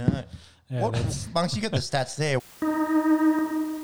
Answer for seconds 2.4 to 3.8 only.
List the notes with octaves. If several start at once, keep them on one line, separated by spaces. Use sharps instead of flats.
D#4